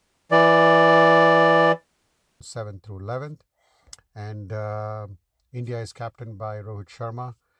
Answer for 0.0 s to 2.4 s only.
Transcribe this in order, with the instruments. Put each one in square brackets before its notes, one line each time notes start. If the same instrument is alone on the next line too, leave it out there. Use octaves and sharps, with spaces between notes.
[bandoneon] E3 D5